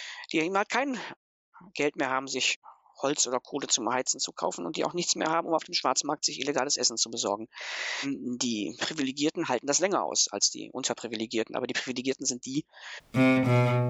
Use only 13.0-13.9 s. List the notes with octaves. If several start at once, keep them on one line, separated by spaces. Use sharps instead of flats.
C3
B2